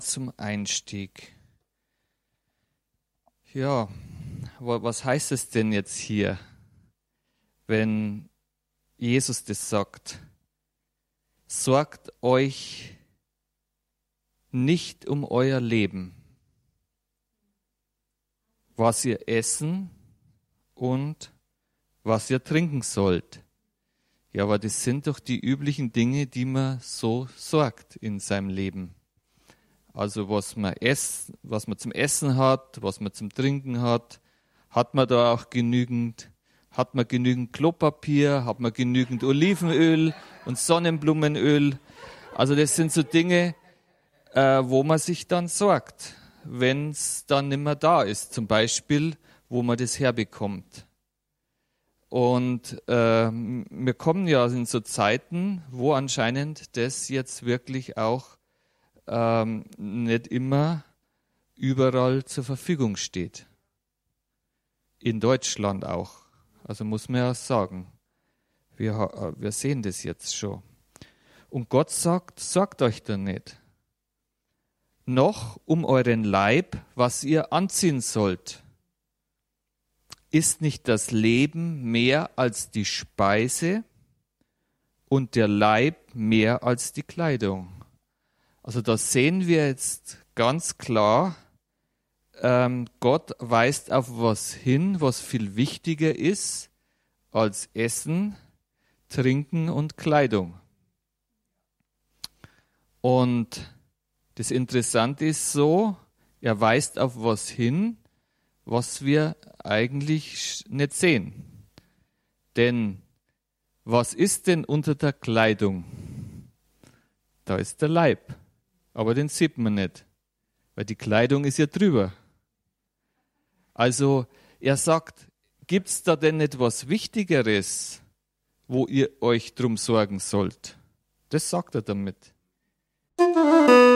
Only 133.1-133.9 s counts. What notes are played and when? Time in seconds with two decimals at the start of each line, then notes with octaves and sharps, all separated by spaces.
133.19 F4
133.35 E4
133.43 D4
133.51 E4
133.60 D4
133.68 B3